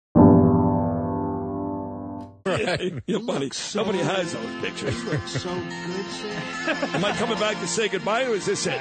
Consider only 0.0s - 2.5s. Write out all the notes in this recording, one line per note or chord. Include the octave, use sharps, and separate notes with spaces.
A#1 E2 G2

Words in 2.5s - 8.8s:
Right. You're funny. so- Nobody has those pictures. You Look so good, Sid. Am I coming back to say goodbye, or is this it?